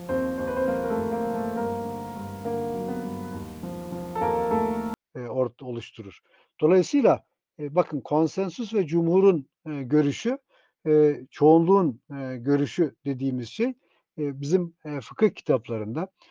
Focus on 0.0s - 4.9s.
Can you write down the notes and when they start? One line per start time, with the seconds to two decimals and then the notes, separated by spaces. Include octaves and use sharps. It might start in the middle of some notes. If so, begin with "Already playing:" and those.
Already playing: F3
0.09 D#2 C4 C5
0.37 D#2 C5
0.47 B4
0.56 C4 C5
0.67 F3 A#3 A#4
0.83 A#4
0.90 A3 A4
0.97 D#2
1.12 A#3 A#4
1.26 F3
1.33 A3 A4
1.56 G2 A#3 A#4
1.85 D3
2.15 G2
2.45 D3 A#3 A#4
2.73 F#3
2.88 B3 B4
3.04 G2
3.33 D#2
3.63 F3
3.92 F3
4.15 A4
4.21 D#2 A#3 A#4
4.51 D#2 A3 A4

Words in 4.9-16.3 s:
e, ort- oluşturur. Dolayısıyla e, bakın konsensus ve cumhurun e, görüşü, e, çoğunluğun e, görüşü dediğimiz şey e, bizim e, fıkıh kitaplarında